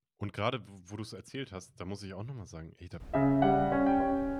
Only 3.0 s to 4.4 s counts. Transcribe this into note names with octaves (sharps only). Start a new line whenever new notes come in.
C#3 E5
G3 F#5
C#4
G5
C#4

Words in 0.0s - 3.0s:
Und gerade, wo du es erzählt hast, da muss ich auch nochmal sagen, ey, da